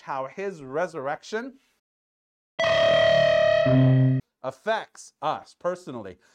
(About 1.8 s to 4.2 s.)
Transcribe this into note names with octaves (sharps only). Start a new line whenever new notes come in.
D#5 E5
C3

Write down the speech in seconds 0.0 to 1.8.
how his resurrection